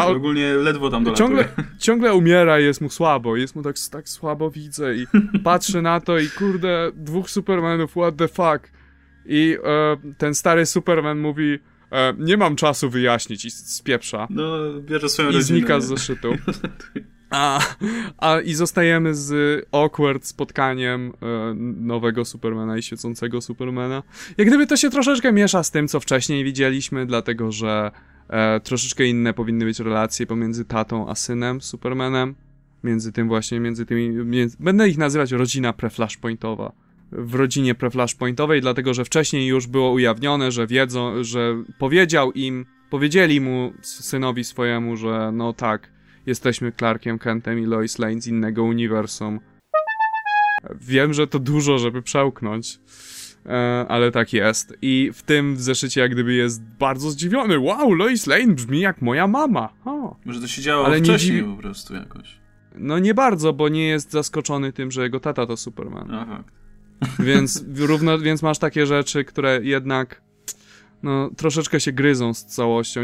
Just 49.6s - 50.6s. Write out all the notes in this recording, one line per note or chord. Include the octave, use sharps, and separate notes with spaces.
D#5
A5
A5
A5
G#5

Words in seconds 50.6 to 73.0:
Wiem, że to dużo, żeby przełknąć, e, ale tak jest. I w tym w zeszycie jak gdyby jest bardzo zdziwiony. Wow, Lois Lane brzmi jak moja mama. O. Może to się działo ale wcześniej nie po prostu jakoś. No nie bardzo, bo nie jest zaskoczony tym, że jego tata to Superman. Aha. Więc, równo, więc masz takie rzeczy, które jednak no, troszeczkę się gryzą z całością.